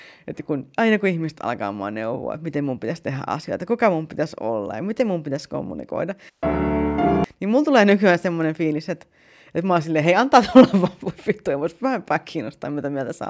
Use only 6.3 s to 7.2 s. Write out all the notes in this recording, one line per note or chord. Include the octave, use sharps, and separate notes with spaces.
D2 D3 F#3 A3 E5
D#2 C#3 E3 G3 F5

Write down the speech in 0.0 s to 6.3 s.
että kun, aina kun ihmiset alkaa mua neuvoa, että miten mun pitäisi tehdä asioita, kuka mun pitäisi olla ja miten mun pitäisi kommunikoida,